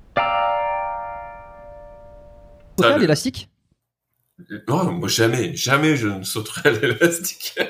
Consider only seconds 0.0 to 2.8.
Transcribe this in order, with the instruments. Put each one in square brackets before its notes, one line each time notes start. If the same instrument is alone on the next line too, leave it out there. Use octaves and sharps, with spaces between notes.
[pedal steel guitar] D5 F5 G5 A#5 E6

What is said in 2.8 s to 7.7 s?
à le- l'élastique? Non, moi jamais, jamais je ne sauterai à l'élastique.